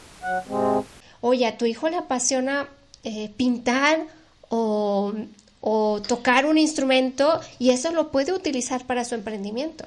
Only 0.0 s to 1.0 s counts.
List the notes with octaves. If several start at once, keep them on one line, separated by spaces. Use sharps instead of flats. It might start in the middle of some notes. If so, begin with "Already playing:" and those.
F#3 F#5
G#2 C3 G#3 C4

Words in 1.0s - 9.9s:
oye, a tu hijo le apasiona eh, pintar o, o tocar un instrumento y eso lo puede utilizar para su emprendimiento.